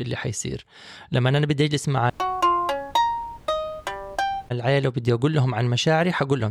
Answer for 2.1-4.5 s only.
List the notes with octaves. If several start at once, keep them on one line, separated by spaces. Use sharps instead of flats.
F#4
F4
C#4
A#5
D#5
G3
G5